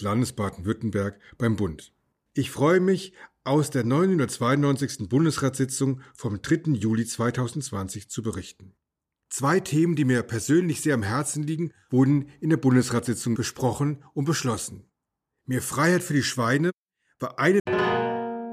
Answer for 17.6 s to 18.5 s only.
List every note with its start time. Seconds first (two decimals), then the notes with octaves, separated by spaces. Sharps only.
17.67 B2
17.73 G#3
17.78 B3
17.84 A#3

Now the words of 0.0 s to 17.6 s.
Landes Baden-Württemberg beim Bund. Ich freue mich, aus der 992. Bundesratssitzung vom 3. Juli 2020 zu berichten. Zwei Themen, die mir persönlich sehr am Herzen liegen, wurden in der Bundesratssitzung besprochen und beschlossen. Mehr Freiheit für die Schweine war eine